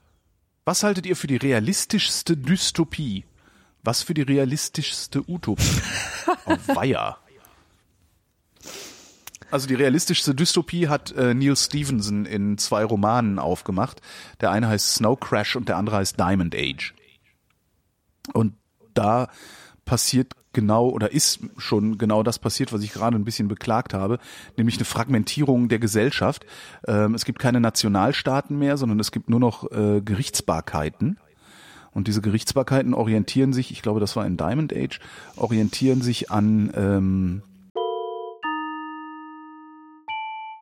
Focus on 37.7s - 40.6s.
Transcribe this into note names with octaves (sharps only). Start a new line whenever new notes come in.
F#4 A4 A#4 F5 B5 G7
D#4 A#5 D#6 A6 F7
A5 D7 F#7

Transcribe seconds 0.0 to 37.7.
was haltet ihr für die realistischste Dystopie? Was für die realistischste Utopie? oh, weia. Also die realistischste Dystopie hat äh, Neil Stevenson in zwei Romanen aufgemacht. Der eine heißt Snow Crash und der andere heißt Diamond Age. Und da passiert genau oder ist schon genau das passiert, was ich gerade ein bisschen beklagt habe, nämlich eine Fragmentierung der Gesellschaft. Ähm, es gibt keine Nationalstaaten mehr, sondern es gibt nur noch äh, Gerichtsbarkeiten. Und diese Gerichtsbarkeiten orientieren sich, ich glaube, das war in Diamond Age, orientieren sich an, ähm,